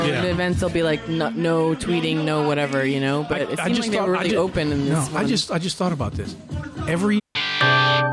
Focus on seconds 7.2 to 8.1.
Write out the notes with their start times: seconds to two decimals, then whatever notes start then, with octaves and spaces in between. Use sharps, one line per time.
7.36 D3 G4
7.61 C3 D4 G#4 D5 G6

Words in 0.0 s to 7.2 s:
Yeah. the events, they'll be like no, no tweeting, no whatever, you know. But it seemed like they were I really open in this No, one. I just, I just thought about this. Every